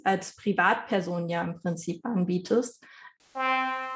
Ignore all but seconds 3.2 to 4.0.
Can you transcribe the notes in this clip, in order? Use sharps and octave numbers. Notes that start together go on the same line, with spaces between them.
C4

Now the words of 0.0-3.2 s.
als Privatperson ja im Prinzip anbietest,